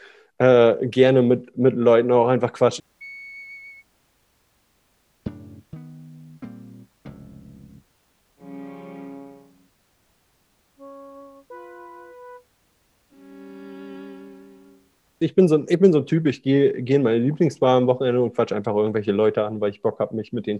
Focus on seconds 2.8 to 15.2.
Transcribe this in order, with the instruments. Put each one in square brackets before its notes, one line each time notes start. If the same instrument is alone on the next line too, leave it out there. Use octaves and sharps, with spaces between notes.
[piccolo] C#7
[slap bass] F#2 A2 C#3 D4
D#3 B3
A#2 G3 A#3 C4
F1 C#2 A2
[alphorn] C#3 [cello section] F3 G3 C#4
[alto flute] C#4
[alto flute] F4 [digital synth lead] B4
[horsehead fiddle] G3 C#4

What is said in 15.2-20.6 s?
Ich bin so, ein- ich bin so ein Typ, ich gehe gehe in meine Lieblingsbar am Wochenende und quatsch einfach irgendwelche Leute an, weil ich Bock habe, mich mit denen